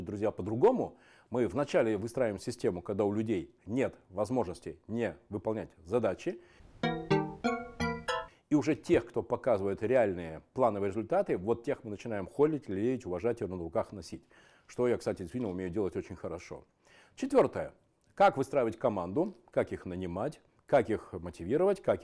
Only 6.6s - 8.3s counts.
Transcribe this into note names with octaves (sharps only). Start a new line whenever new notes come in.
E3 A#3 F#4 A#6
D#3 G3 G4 A4
A#3 B3 F5 C#6
E2 A#3 F5 B5 D7
B4 C5 E5 A5 F6 G#6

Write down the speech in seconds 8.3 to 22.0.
и уже тех, кто показывает реальные плановые результаты, вот тех мы начинаем холить, лелеять, уважать и на руках носить. Что я, кстати, действительно умею делать очень хорошо. Четвертое. Как выстраивать команду, как их нанимать, как их мотивировать, как